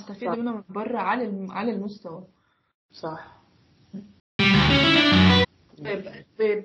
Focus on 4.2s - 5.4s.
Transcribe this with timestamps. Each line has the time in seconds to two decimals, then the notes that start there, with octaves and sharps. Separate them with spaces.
4.40 G3
4.54 D2
4.70 C#4
4.83 E4
4.96 D4
5.12 F#2
5.30 B4